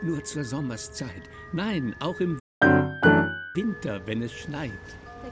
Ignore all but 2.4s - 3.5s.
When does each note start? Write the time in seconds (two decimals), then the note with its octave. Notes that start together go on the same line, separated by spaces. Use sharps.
2.62 G2 D3 F#3 C4 G6
3.03 F#2 E3 A3 D4 F#6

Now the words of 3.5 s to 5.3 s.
Winter, wenn es schneit. Der